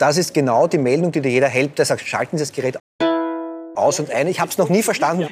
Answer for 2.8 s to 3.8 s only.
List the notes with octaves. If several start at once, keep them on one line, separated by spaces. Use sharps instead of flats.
E4 B4 F5 A5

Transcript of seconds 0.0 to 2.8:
Das ist genau die Meldung, die dir jeder hält, der sagt, schalten Sie das Gerät